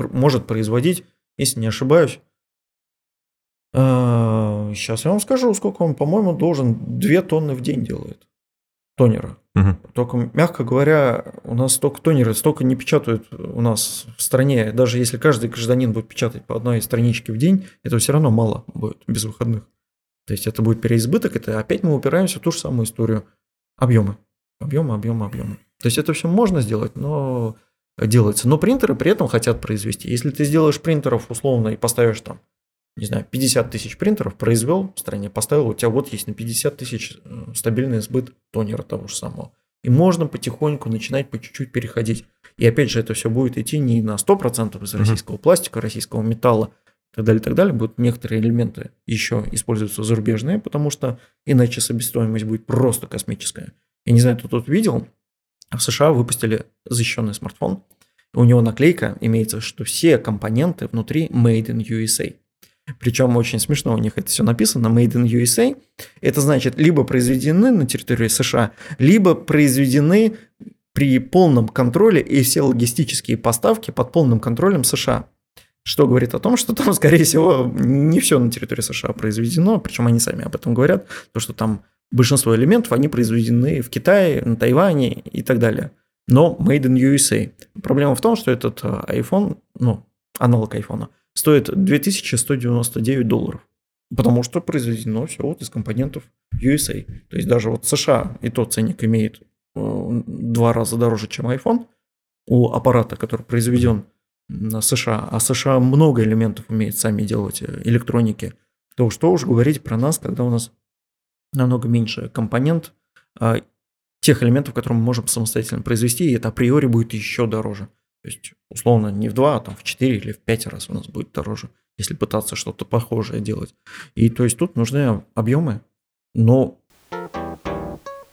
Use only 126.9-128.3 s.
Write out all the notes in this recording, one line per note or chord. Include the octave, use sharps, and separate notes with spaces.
F3 A4 A#4
E2 E3 G3 G4 C#5
A#1 D#2 A#2 E3 G3 C#5
C#5